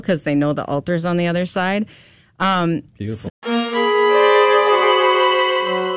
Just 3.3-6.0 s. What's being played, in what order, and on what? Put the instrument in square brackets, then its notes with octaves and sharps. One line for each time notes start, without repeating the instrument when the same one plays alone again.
[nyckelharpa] A#3 A#4
[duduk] G#4 [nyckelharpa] B5
[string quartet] C5 D5
[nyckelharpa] F#4 [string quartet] C5 B5
[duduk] F#3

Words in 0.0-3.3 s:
because they know the altar's on the other side. Um, Beautiful.